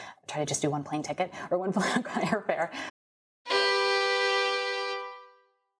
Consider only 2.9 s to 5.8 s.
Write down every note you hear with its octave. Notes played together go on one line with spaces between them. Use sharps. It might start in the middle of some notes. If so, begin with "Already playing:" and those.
G4 B4